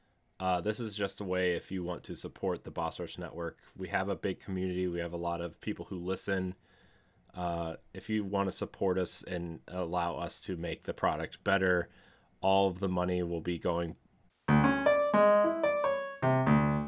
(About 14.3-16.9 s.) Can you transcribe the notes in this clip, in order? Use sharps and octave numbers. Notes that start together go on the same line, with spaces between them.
D2
C#4
D5
G#3
E4
D5
C#5
C3
D2